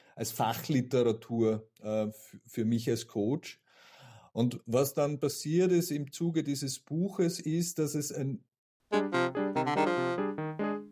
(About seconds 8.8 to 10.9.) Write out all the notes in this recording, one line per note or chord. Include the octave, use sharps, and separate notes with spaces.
G3 G#3 D4 G#4
C3 F3
G3 D4 G#4
C3 D#3
D3
D#3 G3 D4 G#4
F3
C3
G3 D4 G#4
D#3
G#3 D4 G#4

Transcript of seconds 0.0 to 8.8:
als Fachliteratur äh, für mich als Coach. Und was dann passiert ist im Zuge dieses Buches, ist, dass es ein